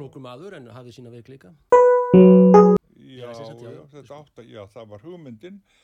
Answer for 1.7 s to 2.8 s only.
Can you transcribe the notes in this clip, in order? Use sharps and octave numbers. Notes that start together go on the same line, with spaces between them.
B4
F#3
G#4